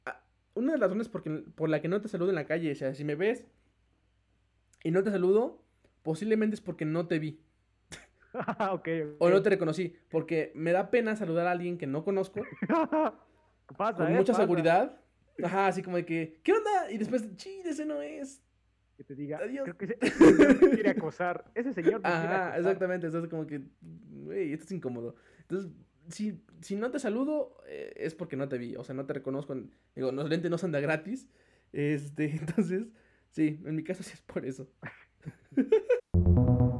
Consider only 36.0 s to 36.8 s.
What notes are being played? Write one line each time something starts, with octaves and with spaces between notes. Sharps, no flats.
F2
F2
B2
B2
B2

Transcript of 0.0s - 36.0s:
una de las razones por, por la que no te saludo en la calle, o sea, si me ves y no te saludo, posiblemente es porque no te vi Ah, ok, o no te reconocí, porque me da pena saludar a alguien que no conozco Pasa, con ¿eh? mucha Pasa. seguridad. Ajá, así como de que, ¿qué onda? Y después, chis, ese no es. Que te diga, Adiós. creo que ese, ese señor me quiere acosar. Ese señor me quiere Ajá, acosar. exactamente. Entonces, como que, güey, esto es incómodo. Entonces, si, si no te saludo, eh, es porque no te vi. O sea, no te reconozco. Digo, los lentes no son de gratis. Este, entonces, sí, en mi caso sí es por eso.